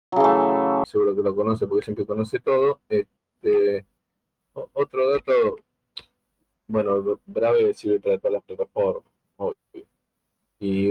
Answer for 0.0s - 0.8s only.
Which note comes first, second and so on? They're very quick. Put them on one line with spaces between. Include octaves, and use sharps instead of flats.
F#3 C#3 E3 A3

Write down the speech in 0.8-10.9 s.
seguro que lo conoce porque siempre conoce todo. Este, otro dato, bueno, Brave sirve para todas las plataformas. Y